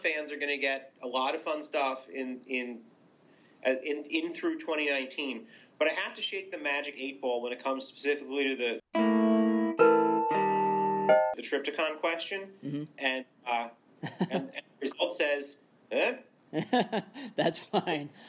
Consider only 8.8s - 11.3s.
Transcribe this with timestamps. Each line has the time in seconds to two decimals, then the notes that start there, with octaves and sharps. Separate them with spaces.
8.95 A3 A#3 E4
9.79 E3 A3 A#4 B4 A5
10.31 D#3 G3
11.09 C5 D#5 G5